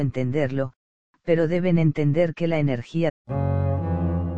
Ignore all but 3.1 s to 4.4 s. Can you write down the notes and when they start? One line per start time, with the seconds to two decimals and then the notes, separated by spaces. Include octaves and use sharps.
3.29 F#1 C#3
3.81 F2 E3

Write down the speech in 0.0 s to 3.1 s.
entenderlo, pero deben entender que la energía